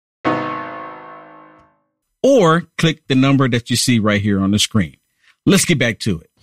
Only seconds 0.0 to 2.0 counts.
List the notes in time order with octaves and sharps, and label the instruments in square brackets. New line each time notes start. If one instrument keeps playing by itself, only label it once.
[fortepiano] G#1 C3 B3 D#4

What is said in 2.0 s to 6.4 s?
or click the number that you see right here on the screen. Let's get back to it.